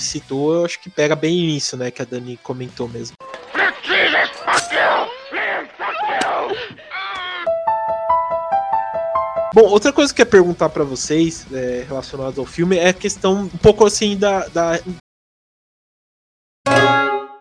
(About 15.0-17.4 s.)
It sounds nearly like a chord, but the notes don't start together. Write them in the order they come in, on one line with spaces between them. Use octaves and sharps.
C#4 E4 G#4